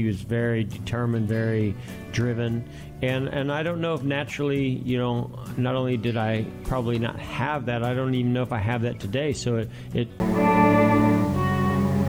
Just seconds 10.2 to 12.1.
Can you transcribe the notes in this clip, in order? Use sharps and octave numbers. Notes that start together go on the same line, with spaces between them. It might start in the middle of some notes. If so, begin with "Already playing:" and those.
Already playing: A2 F#3 A3
D4
F#2 C#3 G3 F#4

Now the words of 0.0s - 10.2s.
was very determined, very driven. And, and I don't know if naturally, you know, not only did I probably not have that, I don't even know if I have that today. So it, it